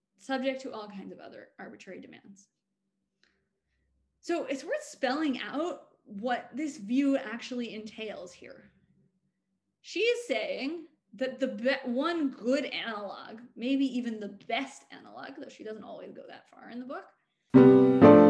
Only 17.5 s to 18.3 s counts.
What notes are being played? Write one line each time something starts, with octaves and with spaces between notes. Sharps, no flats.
C3 G3 B3
F3 A3 D4 A4 D5